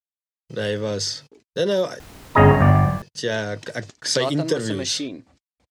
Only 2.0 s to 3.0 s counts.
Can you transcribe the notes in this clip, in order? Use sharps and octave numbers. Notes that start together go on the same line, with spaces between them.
G1 C#4 G#4 D#5 A#5
G1 D5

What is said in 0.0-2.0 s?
Nee, hy was. Nee, nou